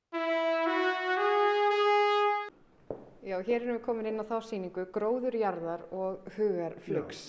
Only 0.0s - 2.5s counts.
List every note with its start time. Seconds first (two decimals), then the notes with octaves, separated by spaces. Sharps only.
0.14 E4
0.66 F#4
1.17 G#4
1.70 G#4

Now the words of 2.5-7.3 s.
Já, hér erum við komin inn á þá síningu, gróðurjarðar og hugarflugs.